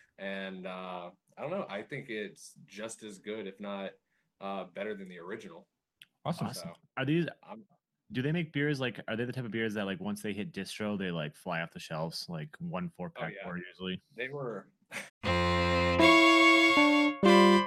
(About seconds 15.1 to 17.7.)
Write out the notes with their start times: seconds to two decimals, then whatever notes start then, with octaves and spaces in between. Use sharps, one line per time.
15.23 F2 C4
15.99 E4 C#5 F5 C#6
16.77 D4
17.23 G3 F4 C5 D5 B5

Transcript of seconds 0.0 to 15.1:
And uh, I don't know, I think it's just as good, if not uh, better than the original. Awesome. Awesome. So Are these? I'm, Do they make beers like? Are they the type of beers that like once they hit distro, they like fly off the shelves, like one four pack yeah. pour usually? they were